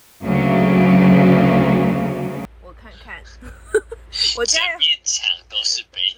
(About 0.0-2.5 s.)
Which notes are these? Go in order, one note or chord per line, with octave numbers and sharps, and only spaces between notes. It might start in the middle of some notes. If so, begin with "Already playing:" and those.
D2 C#3 F#3 A#3